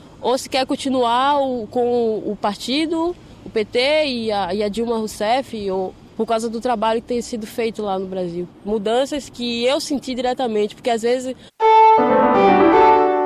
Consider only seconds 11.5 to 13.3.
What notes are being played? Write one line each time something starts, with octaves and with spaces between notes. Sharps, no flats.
A4
B3 D4
A3 C4
B3 D4
G3 G4
D4 F#4
E4 G4
D4 F#4 A4